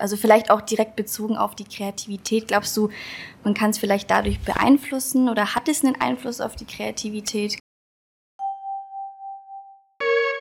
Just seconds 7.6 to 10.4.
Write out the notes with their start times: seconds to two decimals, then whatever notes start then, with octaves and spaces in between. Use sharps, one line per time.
8.39 G5
10.00 A#4 C#5